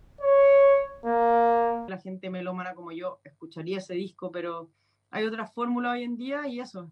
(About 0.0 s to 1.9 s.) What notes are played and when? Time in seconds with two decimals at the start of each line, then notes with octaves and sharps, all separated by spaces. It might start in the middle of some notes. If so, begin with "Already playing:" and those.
0.21 C#5
1.06 A#3